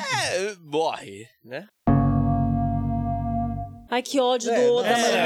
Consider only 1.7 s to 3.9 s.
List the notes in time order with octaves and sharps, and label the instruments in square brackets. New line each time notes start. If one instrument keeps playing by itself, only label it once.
[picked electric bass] G1 C#3 [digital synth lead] A#3